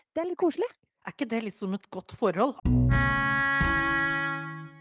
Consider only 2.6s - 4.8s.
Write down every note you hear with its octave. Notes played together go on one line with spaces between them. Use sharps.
B1
C#3 A3 C#4
D#3 E4